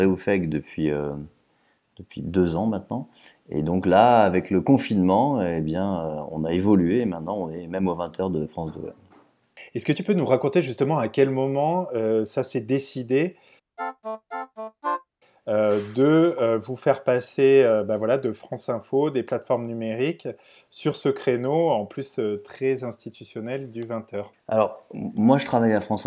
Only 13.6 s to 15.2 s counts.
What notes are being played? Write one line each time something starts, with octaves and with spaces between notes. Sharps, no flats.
C4 A4 F5
A3
C4 A4 F5
A3
D4 F4 C5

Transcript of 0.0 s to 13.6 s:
ou Fake depuis, euh, depuis deux ans maintenant. Et donc là, avec le confinement, eh bien, euh, on a évolué et maintenant on est même aux 20h de France 2. Est-ce que tu peux nous raconter justement à quel moment euh, ça s'est décidé